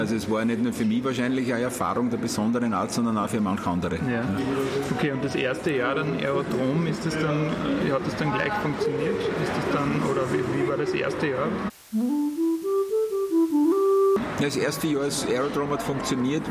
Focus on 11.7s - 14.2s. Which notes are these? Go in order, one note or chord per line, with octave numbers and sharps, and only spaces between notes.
A3
B3
D4
E4
G4
A4
G4
E4
D4
E4
G4